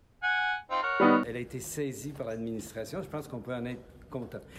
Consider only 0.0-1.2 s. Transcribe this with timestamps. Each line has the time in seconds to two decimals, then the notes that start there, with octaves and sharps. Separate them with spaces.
0.23 F#5 G#5
0.71 C4 D#4 F4
0.83 A#4 C#5 F#5
1.00 G3 B3 D#4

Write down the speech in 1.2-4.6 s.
Elle a été saisie par l'administration. Je pense qu'on peut en être content.